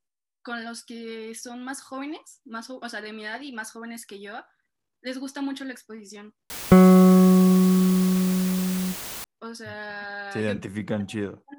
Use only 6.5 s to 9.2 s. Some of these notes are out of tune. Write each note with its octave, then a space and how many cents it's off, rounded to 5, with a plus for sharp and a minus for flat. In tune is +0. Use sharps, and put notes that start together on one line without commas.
F#3 +0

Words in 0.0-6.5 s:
con los que son más jóvenes, más, o sea, de mi edad y más jóvenes que yo, les gusta mucho la exposición.